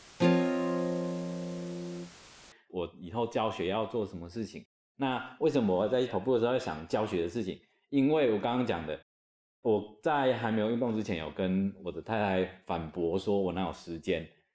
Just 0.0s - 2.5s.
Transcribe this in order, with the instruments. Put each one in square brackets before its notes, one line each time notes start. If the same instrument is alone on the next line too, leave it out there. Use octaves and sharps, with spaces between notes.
[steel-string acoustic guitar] F3 C4 F4 A#4 C#5 D#5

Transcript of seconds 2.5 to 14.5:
我以后教学要做什么事情。那为什么我在跑步的时候要想教学的事情？因为我刚刚讲的，我在还没有运动之前，有跟我的太太反驳说，我哪有时间？